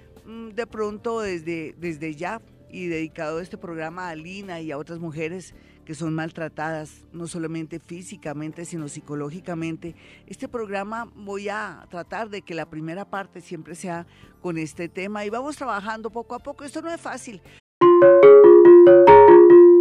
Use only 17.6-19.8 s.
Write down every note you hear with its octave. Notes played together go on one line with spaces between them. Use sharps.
F4 C6
C#5
G#4
F4
F4
C#5
G#4 A#5
F4
F4